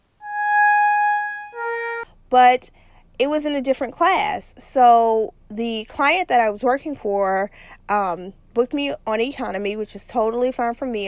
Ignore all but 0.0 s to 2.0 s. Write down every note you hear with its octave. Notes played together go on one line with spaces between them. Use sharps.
G#5
A#4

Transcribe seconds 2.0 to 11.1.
but it was in a different class. So the client that I was working for um, booked me on economy, which is totally fine for me.